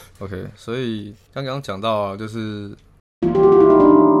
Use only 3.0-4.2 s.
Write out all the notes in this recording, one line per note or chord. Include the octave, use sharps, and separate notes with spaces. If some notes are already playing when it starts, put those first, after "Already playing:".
E3 G3 A#3 F4
G4
F#4
F4
E4
D#4
D4
C#4
E3 A3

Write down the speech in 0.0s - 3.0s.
OK，所以刚刚讲到啊，就是